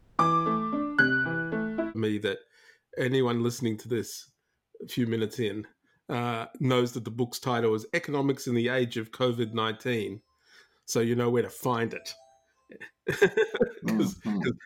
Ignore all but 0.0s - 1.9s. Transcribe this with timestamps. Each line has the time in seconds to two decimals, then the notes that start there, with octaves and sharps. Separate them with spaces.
0.19 E3 D6
0.46 A3
0.72 D4
0.99 C3 F#6
1.25 E3
1.52 A3
1.78 E4